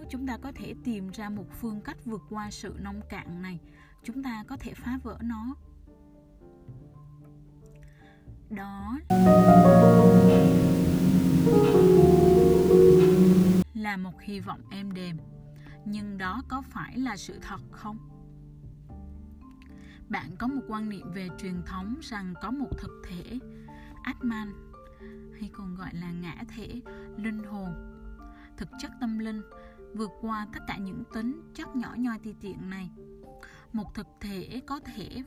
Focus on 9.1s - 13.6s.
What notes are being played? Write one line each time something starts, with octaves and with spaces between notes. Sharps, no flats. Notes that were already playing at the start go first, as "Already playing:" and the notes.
Already playing: A#2 F#3 F#5
A#1 D#5
D#5
A#1 F5
C#5
A#2
A#4
F#3
A#4
F2
D#3
F#1
F#1
F2
D#3
A#4
C#3 G#4
F3 F#4
D#2 F4
G#3 F#4
A#4
C#3
A#4
F3
F#4
D#3
F#3
G#2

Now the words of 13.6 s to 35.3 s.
là một hy vọng êm đềm. Nhưng đó có phải là sự thật không? Bạn có một quan niệm về truyền thống rằng có một thực thể, atman, hay còn gọi là ngã thể, linh hồn. Thực chất tâm linh, vượt qua tất cả những tính chất nhỏ nhoi ti tiện này. Một thực thể có thể